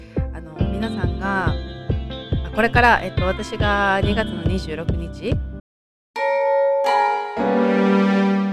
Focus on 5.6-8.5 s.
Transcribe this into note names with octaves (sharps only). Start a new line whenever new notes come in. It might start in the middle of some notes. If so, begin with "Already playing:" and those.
A#4 C#5 A5
G#4 A#4 F#5 B5
G3 A#3 B3 C#4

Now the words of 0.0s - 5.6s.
あの皆さんがあ これからえっと私が2月の26日